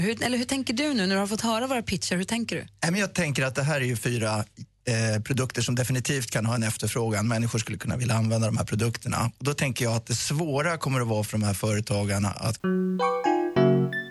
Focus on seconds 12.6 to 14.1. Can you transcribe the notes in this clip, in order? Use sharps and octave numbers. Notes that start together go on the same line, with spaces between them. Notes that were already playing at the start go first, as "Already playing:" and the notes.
F#3
B4 G5 C#6 D6
D#4 F4 G5 G#5
C#3 F#3 A#3 F#4 E5
A6